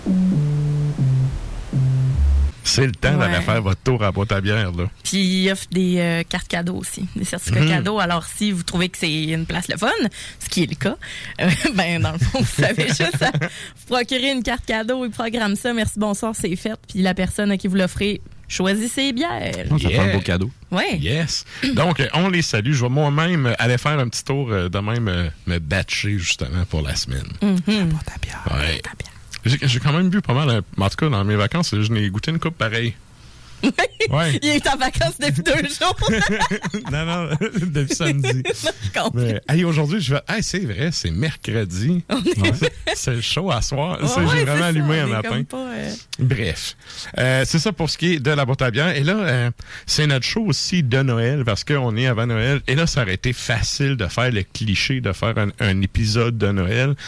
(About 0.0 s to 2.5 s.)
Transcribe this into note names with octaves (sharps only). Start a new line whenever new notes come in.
F#3
D3
C3
D#1
C3
C#2